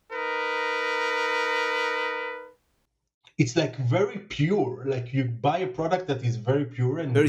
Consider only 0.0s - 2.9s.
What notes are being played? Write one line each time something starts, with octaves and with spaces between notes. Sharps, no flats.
D#4 A#4 B4